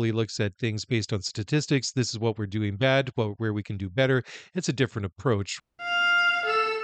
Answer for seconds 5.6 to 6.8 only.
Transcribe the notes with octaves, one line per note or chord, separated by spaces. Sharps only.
F5
A4 E6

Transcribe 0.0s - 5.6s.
He looks at things based on statistics. This is what we're doing bad, what, where we can do better. It's a different approach.